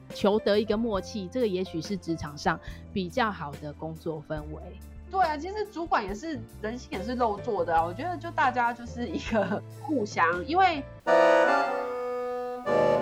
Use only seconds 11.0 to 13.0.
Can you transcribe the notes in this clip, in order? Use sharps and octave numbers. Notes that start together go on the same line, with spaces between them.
F3 B3 E4 B4 D5 A#5
C#4 G4 F5 A5
B3
D#2 B2 G#3 D5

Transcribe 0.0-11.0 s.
求得一个默契。这个也许是职场上比较好的工作氛围。对啊，其实主管也是人性也是肉做的啊。我觉得就大家就是一个 互相，因为。